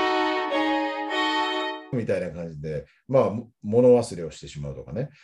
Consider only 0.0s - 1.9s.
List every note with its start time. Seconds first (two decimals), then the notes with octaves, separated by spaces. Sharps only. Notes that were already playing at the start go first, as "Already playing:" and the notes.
Already playing: D#4 F#4 A4
0.50 D#4 G#4 C#5
1.09 D#4 F#4 A4 D#5